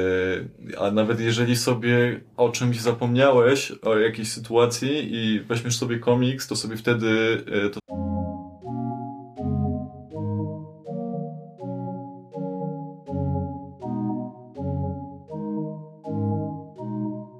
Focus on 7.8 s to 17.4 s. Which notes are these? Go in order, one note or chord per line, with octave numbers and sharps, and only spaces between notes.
F2 F3 G#3 C#4
B2 A#3 C#4
F2 C#3 G#3 B3
G#2 D#3 G#3 D#4
D#3 F#3 A#3
B2 F#3 C#4
D#3 F#3 C#4
F2 C#3 F#3 C#4
B2 G#3 B3 D#4
F2 C#3 F#3 C#4
D#3 G#3 D#4
G#2 D#3 G#3 C#4
B2 G#3 D#4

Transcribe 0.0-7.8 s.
a nawet jeżeli sobie o czymś zapomniałeś, o jakiejś sytuacji i weźmiesz sobie komiks, to sobie wtedy yy, to